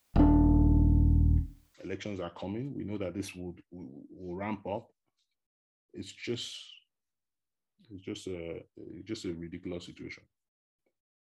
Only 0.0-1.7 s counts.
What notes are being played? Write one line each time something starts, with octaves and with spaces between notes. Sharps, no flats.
D#1 D4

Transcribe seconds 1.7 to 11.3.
Elections are coming. We know that this would will, will ramp up. It's just it's just a it's just a ridiculous situation.